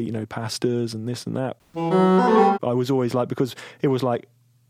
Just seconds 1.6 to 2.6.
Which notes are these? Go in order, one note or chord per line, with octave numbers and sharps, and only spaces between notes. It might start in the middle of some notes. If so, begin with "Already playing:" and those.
E3
F#3
B3
A3
G3